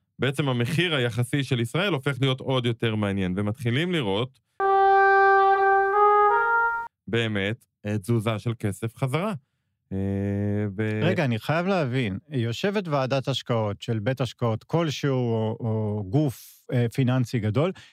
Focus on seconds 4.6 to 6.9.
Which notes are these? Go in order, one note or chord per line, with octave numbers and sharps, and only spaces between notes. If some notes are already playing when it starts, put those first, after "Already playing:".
Already playing: G4
G4
G#4
A#4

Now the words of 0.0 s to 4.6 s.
בעצם המחיר היחסי של ישראל הופך להיות עוד יותר מעניין, ומתחילים לראות